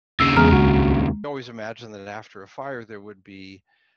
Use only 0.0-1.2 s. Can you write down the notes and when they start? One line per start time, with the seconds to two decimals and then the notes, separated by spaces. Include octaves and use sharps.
0.20 D#2 C#3 E6 C7
0.36 E2 G#3 G#4 A#5 F6
0.52 C#2 G#3 F#4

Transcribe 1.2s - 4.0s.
always imagine that after a fire there would be